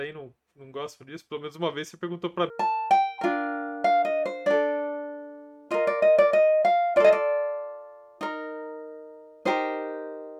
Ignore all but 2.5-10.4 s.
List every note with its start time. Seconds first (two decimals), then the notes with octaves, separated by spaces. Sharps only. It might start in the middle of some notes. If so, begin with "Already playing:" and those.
Already playing: A#4
2.59 A5
2.91 G5
3.21 D4 F4 A#4
3.84 F5
4.05 D#5
4.26 C5
4.46 D4 A4 D5
5.71 F4 A#4 D#5
5.87 D5
6.02 D#5
6.18 D5
6.33 D#5
6.65 F5
6.96 F4 D5
7.00 A4 D#5
7.12 D5
8.21 D#4 A#4
9.45 D#4 G4 A#4 C5